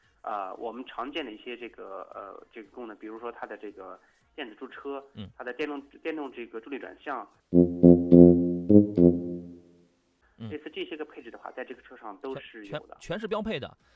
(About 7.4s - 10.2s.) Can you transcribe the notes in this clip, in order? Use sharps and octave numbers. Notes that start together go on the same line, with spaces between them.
F2
F2
F2
G#2
F2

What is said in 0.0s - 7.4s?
啊，我们常见的一些这个呃这个功能，比如说它的这个电子驻车，嗯，它的电动电动这个助力转向，